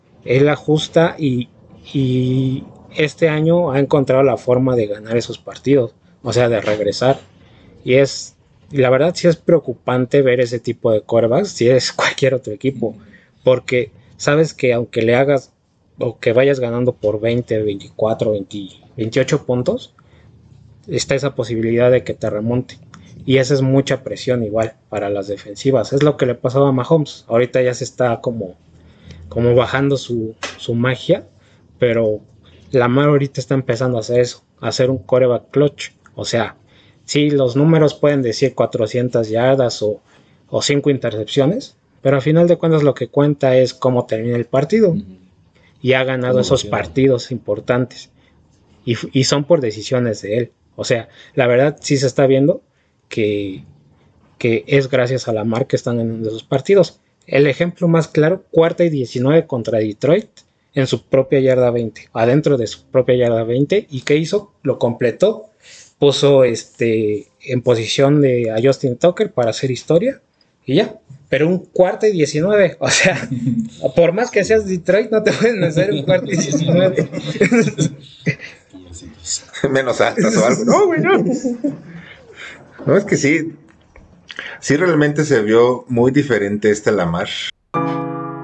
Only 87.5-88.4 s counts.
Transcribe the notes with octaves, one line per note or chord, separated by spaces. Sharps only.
C#3 E3 D6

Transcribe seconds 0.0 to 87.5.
él ajusta y, y este año ha encontrado la forma de ganar esos partidos, o sea, de regresar. Y es, la verdad sí es preocupante ver ese tipo de corebacks si es cualquier otro equipo, porque sabes que aunque le hagas o que vayas ganando por 20, 24, 20, 28 puntos, está esa posibilidad de que te remonte. Y esa es mucha presión igual para las defensivas. Es lo que le pasaba a Mahomes. Ahorita ya se está como, como bajando su, su magia, pero Lamar ahorita está empezando a hacer eso, a hacer un coreback clutch. O sea, sí, los números pueden decir 400 yardas o, o 5 intercepciones, pero al final de cuentas lo que cuenta es cómo termina el partido. Y ha ganado esos partidos importantes. Y, y son por decisiones de él. O sea, la verdad sí se está viendo que, que es gracias a la marca que están en esos partidos. El ejemplo más claro, cuarta y 19 contra Detroit en su propia yarda 20, adentro de su propia yarda 20. ¿Y qué hizo? Lo completó. Puso este, en posición de a Justin Tucker para hacer historia y ya. Pero un cuarto y 19, o sea, por más que seas Detroit, no te pueden hacer un cuarto y 19. Menos altas o algo. No. No, es que sí. Sí, realmente se vio muy diferente este Lamar